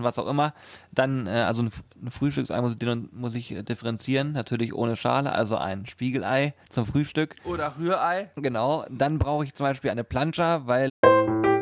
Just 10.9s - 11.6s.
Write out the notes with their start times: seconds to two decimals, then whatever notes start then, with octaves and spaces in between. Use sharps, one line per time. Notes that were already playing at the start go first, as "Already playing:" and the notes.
11.03 A2 C5
11.27 A2
11.44 G4